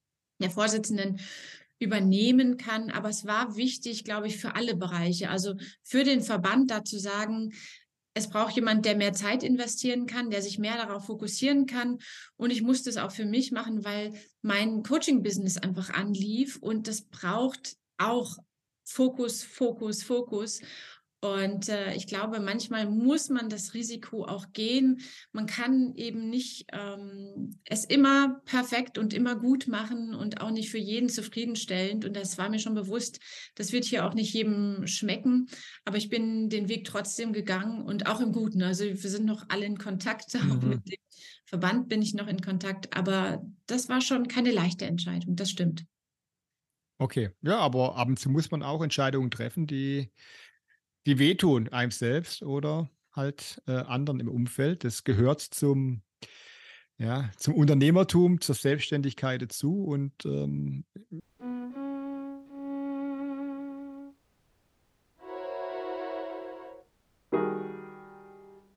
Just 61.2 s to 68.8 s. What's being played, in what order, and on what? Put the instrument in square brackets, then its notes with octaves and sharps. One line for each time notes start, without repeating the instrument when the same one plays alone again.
[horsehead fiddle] B3
C#4
C#4
[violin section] E4 F#4 A#4 C5 C#5
[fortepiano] D#3 G3 F#4 G#4 A#4